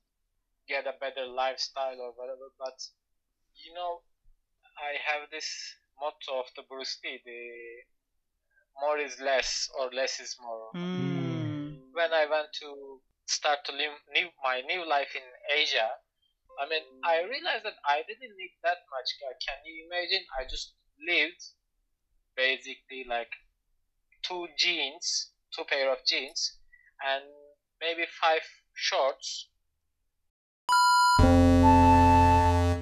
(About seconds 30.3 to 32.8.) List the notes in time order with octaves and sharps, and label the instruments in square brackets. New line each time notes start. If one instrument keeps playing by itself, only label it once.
[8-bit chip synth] B5 F6
[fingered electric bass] E1 C4 [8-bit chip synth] F2
[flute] A5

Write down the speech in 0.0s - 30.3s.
get a better lifestyle or whatever. But you know, I have this motto of the Bruce Lee: the more is less or less is more Mm. when I went to start to live new, my new life in Asia, I mean, I realized that I didn't need that much. Can you imagine? I just lived basically like two jeans, two pair of jeans, and maybe five shorts,